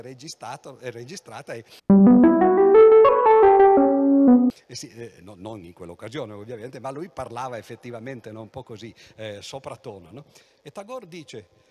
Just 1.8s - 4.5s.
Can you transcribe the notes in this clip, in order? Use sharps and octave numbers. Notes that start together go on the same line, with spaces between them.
G3
B3
E4
F#4
G4
A4
A4
C#5
B4
A4
G4
G4
C#4
B3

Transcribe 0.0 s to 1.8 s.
registrata, e,